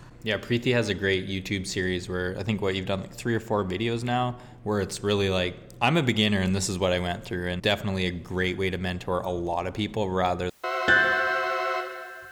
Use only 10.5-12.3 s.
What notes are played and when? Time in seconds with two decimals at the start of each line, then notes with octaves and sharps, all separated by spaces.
10.64 F#4 C5 E5
10.88 F#6 G6 A6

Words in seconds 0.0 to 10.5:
Yeah, Preethi has a great YouTube series where I think what you've done like three or four videos now where it's really like I'm a beginner and this is what I went through and definitely a great way to mentor a lot of people rather